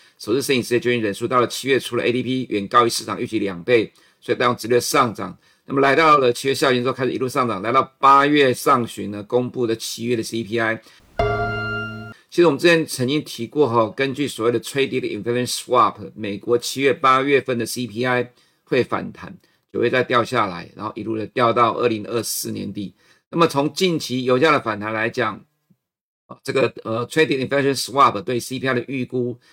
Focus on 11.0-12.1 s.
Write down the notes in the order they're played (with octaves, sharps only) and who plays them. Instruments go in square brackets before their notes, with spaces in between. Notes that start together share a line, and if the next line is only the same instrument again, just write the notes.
[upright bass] A2 [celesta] G#4 [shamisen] F5 [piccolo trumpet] F6